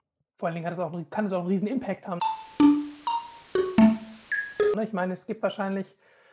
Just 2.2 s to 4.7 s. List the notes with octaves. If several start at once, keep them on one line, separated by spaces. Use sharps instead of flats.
A5
D4
A#5
F#4
A3
G#6
G#4